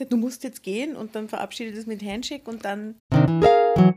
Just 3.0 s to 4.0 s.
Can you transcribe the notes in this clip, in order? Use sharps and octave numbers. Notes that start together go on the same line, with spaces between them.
C3 D#3 D4
E3
G#4 A#4 E5 F5
E3 F#3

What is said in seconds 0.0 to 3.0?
du musst jetzt gehen und dann verabschiedet es mit Handshake und dann.